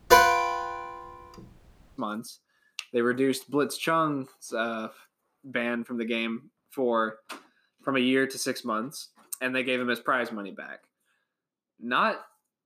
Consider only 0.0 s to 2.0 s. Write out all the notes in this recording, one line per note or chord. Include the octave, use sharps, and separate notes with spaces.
F4 B4 F#5 G5